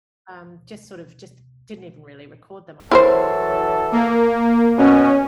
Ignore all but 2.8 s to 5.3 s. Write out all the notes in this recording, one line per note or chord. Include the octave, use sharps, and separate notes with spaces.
E3 F#3 E4 A4 A#4 C5
A#3
B2 C#4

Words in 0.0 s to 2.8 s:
um, just sort of just didn't even really record them.